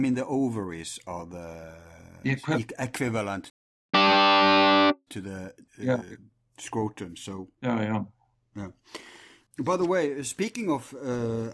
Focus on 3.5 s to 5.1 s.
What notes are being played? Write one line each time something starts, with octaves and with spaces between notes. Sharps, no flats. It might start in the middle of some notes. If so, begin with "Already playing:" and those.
D4 G4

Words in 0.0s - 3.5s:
mean, the ovaries are the, the equi equivalent